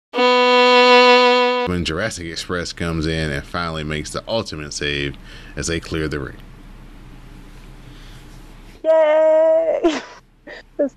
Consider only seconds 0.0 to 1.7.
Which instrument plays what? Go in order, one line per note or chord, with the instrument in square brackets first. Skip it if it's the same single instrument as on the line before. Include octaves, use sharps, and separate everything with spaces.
[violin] B3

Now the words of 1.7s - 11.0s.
when Jurassic Express comes in and finally makes the ultimate save as they clear the ring. Yay! There's